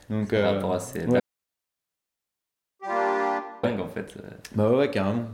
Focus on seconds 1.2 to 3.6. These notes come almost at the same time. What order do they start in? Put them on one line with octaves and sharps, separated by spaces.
G4 G3 F4 A#3 D4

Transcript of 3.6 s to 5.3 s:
dingue en fait. euh. bah ouais, carrément.